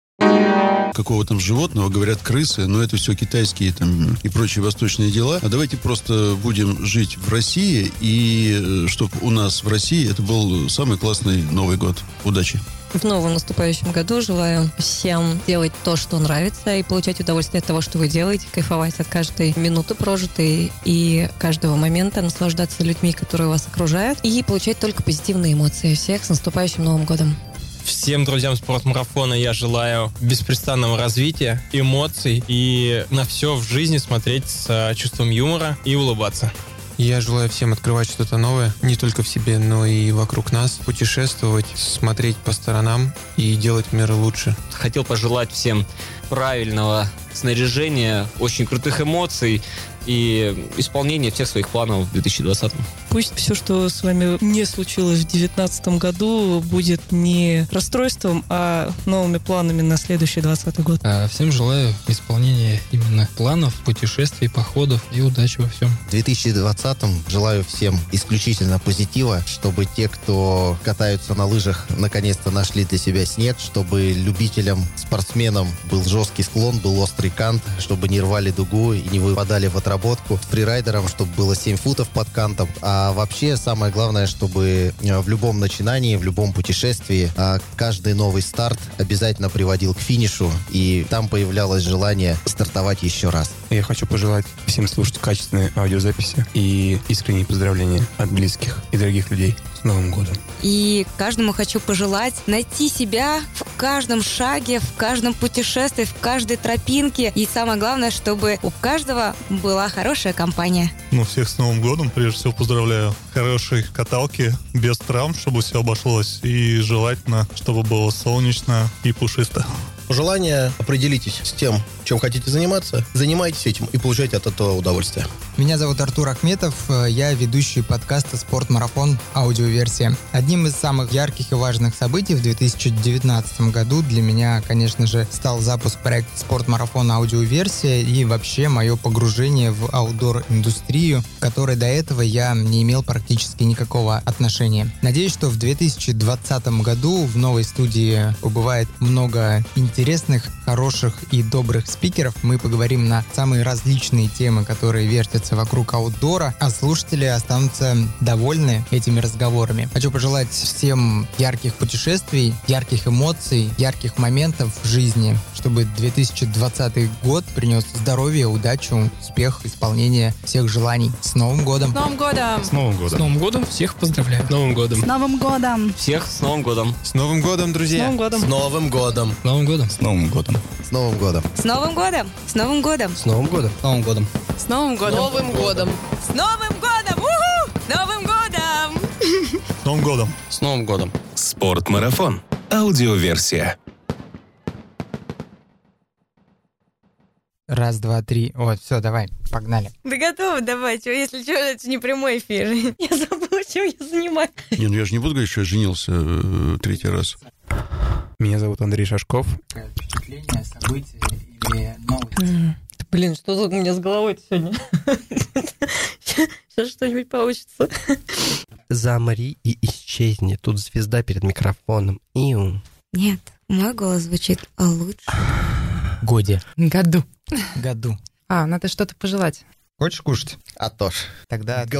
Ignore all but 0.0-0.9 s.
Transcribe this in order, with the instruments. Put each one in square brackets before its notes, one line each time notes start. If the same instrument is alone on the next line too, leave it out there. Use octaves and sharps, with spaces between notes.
[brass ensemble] A#2 G3 [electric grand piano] G#3 D#4 F#4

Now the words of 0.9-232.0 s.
какого там животного, говорят крысы, но это все китайские там и прочие восточные дела. А давайте просто будем жить в России, и э, чтобы у нас в России это был самый классный Новый год. Удачи! В новом наступающем году желаю всем делать то, что нравится, и получать удовольствие от того, что вы делаете, кайфовать от каждой минуты прожитой и каждого момента, наслаждаться людьми, которые вас окружают, и получать только позитивные эмоции. Всех с наступающим Новым годом! Всем друзьям спортмарафона я желаю беспрестанного развития, эмоций и на все в жизни смотреть с чувством юмора и улыбаться. Я желаю всем открывать что-то новое, не только в себе, но и вокруг нас, путешествовать, смотреть по сторонам и делать мир лучше. Хотел пожелать всем правильного снаряжения, очень крутых эмоций и исполнения всех своих планов в 2020. Пусть все, что с вами не случилось в 2019 году, будет не расстройством, а новыми планами на следующий 2020 год. А всем желаю исполнения именно планов, путешествий, походов и удачи во всем. В 2020 желаю всем исключительно позитива, чтобы те, кто катаются на лыжах, наконец-то нашли для себя снег, чтобы любителям, спортсменам был жесткий склон, был острый кант, чтобы не рвали дугу и не выпадали в отработку разработку фрирайдером, чтобы было 7 футов под кантом. А вообще самое главное, чтобы э, в любом начинании, в любом путешествии а, каждый новый старт обязательно приводил к финишу, и там появлялось желание стартовать еще раз. Я хочу пожелать всем слушать качественные аудиозаписи и искренние поздравления от близких и дорогих людей с Новым годом. И каждому хочу пожелать найти себя в каждом шаге, в каждом путешествии, в каждой тропинке. И самое главное, чтобы у каждого была хорошая компания. Ну, всех с Новым годом, прежде всего, поздравляю. Хорошей каталки, без травм, чтобы все обошлось. И желательно, чтобы было солнечно и пушисто. Пожелание определитесь с тем, чем хотите заниматься, занимайтесь этим и получайте от этого удовольствие. Меня зовут Артур Ахметов, э, я ведущий подкаста «Спортмарафон. Аудиоверсия». Одним из самых ярких и важных событий в 2019 году для меня, конечно же, стал запуск проекта «Спортмарафон. Аудиоверсия» и вообще мое погружение в аудор-индустрию, которой до этого я не имел практически никакого отношения. Надеюсь, что в 2020 году в новой студии побывает много интересных, хороших и добрых спикеров. Мы поговорим на самые различные темы, которые вертятся вокруг аутдора, а слушатели останутся довольны этими разговорами. Хочу пожелать всем ярких путешествий, ярких эмоций, ярких моментов в жизни, чтобы 2020 год принес здоровье, удачу, успех, исполнение всех желаний. С Новым годом! С Новым годом! С Новым годом! С Новым годом! Всех поздравляю! С Новым годом! С Новым годом! Всех с Новым годом! С Новым годом, друзья! С Новым годом! С Новым годом! С Новым годом! С Новым годом! С Новым годом! С Новым годом! С Новым годом! С Новым годом! С Новым годом! С Новым годом! Новым годом! С Новым годом! Уху! Новым годом! С Новым годом! С Новым годом! Спортмарафон. Аудиоверсия. Раз, два, три. Вот, все, давай, погнали. Да готова давай, чё, если что, это не прямой эфир. Я забыла, чем я занимаюсь. Не, ну я же не буду говорить, что я женился э, третий раз. Меня зовут Андрей Шашков. Впечатления, события или новости? Блин, что у меня с головой сегодня? Сейчас что-нибудь получится. Замри и исчезни. Тут звезда перед микрофоном. Иу. Нет, мой голос звучит лучше. Годе. Году. Году. А, надо что-то пожелать. Хочешь кушать? А то ж. Тогда отвечай,